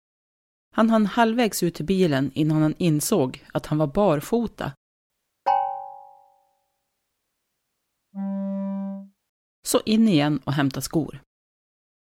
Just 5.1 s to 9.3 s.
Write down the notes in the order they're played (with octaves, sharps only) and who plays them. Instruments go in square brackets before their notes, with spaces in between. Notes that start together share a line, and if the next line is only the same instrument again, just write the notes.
[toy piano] C#5 G5 G#5 A#5 C6
[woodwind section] G3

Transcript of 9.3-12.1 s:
Så in igen och hämta skor.